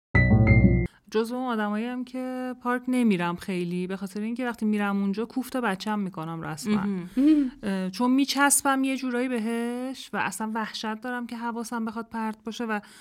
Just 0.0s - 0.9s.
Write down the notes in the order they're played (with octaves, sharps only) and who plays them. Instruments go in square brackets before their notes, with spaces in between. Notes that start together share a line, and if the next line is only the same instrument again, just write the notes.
[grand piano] B1 B6
A2
B1 C7
F3